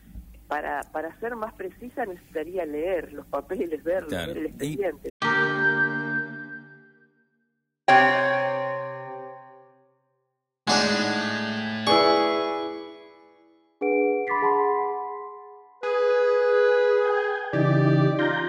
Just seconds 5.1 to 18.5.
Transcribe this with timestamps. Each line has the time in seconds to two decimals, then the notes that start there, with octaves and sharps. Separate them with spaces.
5.22 D3 A#3 G4 A#4 G6
7.88 C3 C#5 G5
10.68 A2 G#3 D4 D#4 F#5
11.87 E4 G#4 B4 D5 C#6
13.81 D4 G#4 B4 F#5 D7
14.27 B5 C6 D6 A6 B6 C7
14.42 G#4 F#5 A5 B5 C6
15.83 G#4 B4
17.05 G5 G#5
17.53 C#3 E3 D#4 G4 D5
18.19 F4 A#5 G6